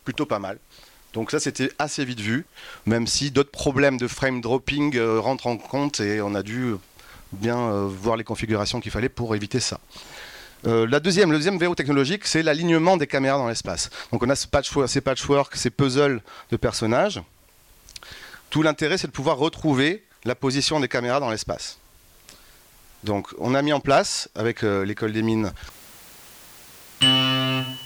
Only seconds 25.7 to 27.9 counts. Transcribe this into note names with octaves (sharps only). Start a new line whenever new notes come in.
C3 F#7